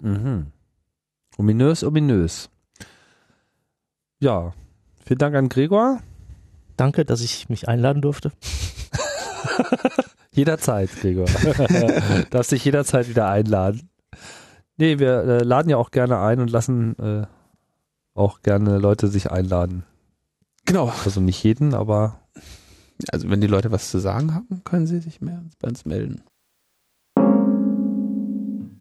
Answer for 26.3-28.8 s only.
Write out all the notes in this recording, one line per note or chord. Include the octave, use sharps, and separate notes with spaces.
F#3 G#3 A#3 C4 C#4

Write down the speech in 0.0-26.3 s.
Mhm. Ominös, ominös. Ja, vielen Dank an Gregor. Danke, dass ich mich einladen durfte. Jederzeit, Gregor. Darfst dich jederzeit wieder einladen. Nee, wir äh, laden ja auch gerne ein und lassen äh, auch gerne Leute sich einladen. Genau. Also nicht jeden, aber Also wenn die Leute was zu sagen haben, können sie sich mehr bei uns melden.